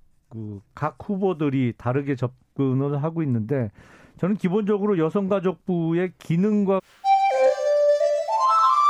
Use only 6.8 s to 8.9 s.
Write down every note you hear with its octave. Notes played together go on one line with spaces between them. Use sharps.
G5
G5
C5
D5
D5
E5
E5
A5
C6
E6
C6
D6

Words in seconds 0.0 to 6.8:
그각 후보들이 다르게 접근을 하고 있는데 저는 기본적으로 여성가족부의 기능과